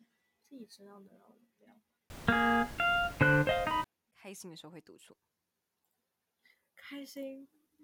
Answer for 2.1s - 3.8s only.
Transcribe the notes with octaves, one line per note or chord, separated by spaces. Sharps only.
A#3 G#4
F5
D3 C5 F#6
C5 D#5 F5
D#4 B5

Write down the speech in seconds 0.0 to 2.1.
自己身上得到能量，